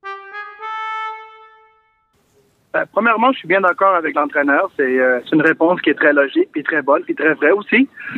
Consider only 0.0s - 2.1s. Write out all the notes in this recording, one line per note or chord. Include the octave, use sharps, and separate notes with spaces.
G4
G#4
A4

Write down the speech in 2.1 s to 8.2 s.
Ben, premièrement, je suis bien d'accord avec l'entraîneur. Euh, c'est une réponse qui est très logique, puis très bonne, puis très vraie aussi.